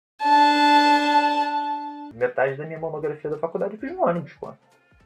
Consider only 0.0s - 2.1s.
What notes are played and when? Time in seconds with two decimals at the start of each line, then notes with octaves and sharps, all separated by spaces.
0.23 D4 A5